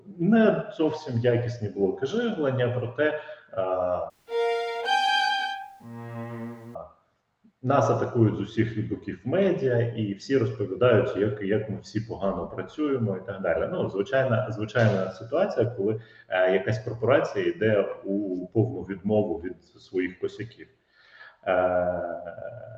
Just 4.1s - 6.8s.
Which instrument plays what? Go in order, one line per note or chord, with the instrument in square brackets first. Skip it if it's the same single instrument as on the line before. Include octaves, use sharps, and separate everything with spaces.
[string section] A#4 F5
G5 G#5 G6
A#2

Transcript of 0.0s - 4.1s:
не зовсім якісні блоки живлення, проте е,